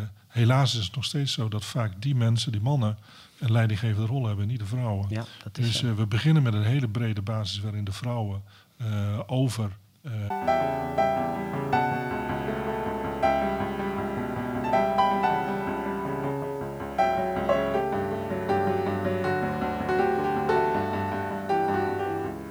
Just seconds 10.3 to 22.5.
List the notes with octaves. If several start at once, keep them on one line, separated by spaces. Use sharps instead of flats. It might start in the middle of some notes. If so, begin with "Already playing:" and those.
Already playing: G3 F#5 A5
E2
E5 G5
C#3
E2
G3 E5 G5
E2
G3
C#3
B2 F#5 A5
B2
C#2
C#2
A3
A3
C#2
C#2
C#2 E5 G5
G3
C#2
G3
C#2
B2
B2
C#2
A5
G3 E5 G5
G3
G5 B5
G3
F#5 A5
C#3
G3
C#2
G3
C#3
C#3
C#3
C#2
C#2
F#3 E5 G5
F#3
C#2
C#5 E5
C#3
A3 G4
G2
A3
F#3
G2 G4
F#3
G2
F#3
D3 F#4
D2
D2
D2
F#4
D2 G4
D3
G4
D2
F#4 A4
A3
G2
G2
G2
G2
E3 G4
G2
F#4
G2
G4
E3
C#2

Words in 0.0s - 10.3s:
helaas is het nog steeds zo dat vaak die mensen, die mannen, een leidinggevende rol hebben en niet de vrouwen. Ja, dat is Dus eh, we beginnen met een hele brede basis waarin de vrouwen eh, over